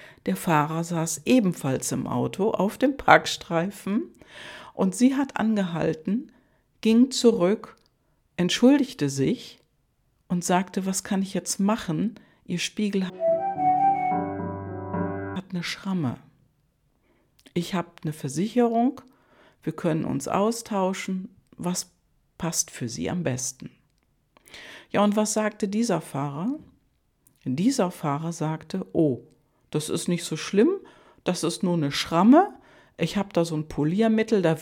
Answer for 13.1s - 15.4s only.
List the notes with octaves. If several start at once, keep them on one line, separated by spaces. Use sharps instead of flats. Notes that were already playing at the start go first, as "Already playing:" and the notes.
Already playing: F#3
E5
F#3
G5
D3 F#5
G5
F#3
F#5
G2
G2
F#3
G2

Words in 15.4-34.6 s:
hat eine Schramme. Ich habe eine Versicherung, wir können uns austauschen, was passt für Sie am besten. Ja, und was sagte dieser Fahrer? Dieser Fahrer sagte, oh, das ist nicht so schlimm, das ist nur eine Schramme. Ich habe da so ein Poliermittel, da